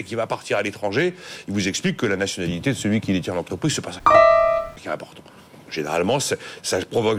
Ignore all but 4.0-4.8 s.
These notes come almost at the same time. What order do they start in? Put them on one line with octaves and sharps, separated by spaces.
D6 D#5 E5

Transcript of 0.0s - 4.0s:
qui va partir à l'étranger, ils vous expliquent que la nationalité de celui qui détient l'entreprise, c'est pas ça